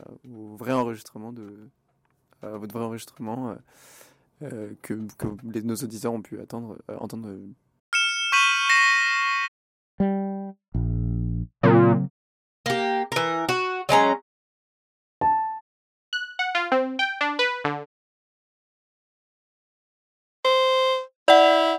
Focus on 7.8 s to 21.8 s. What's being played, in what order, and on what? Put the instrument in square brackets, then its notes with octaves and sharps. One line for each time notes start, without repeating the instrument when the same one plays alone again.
[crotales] F6 C#7 E7
C#6 G6 B6 D#7 F#7
A#6 C7 C#7 E7
[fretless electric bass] G3
A#1
[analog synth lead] A#2 [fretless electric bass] C#3 F#3 C4
[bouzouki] A#3 G4
E3 A#4
F#4
F#3 G#3 C#4 A#5
[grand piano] A5
[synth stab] F#6
F#5
F4
C4
G5
D4
B4
D3
[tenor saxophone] C5
[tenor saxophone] E4 [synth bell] D5 F#5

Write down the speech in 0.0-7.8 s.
au vrai enregistrement de, votre vrai enregistrement euh, euh, que, les- nos auditeurs ont pu attendre, euh, entendre euh,